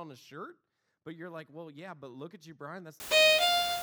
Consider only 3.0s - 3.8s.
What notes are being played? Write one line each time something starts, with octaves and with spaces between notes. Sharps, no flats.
D#5
F5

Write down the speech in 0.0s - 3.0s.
on a shirt. But you're like, well, yeah, but look at you, Brian. That's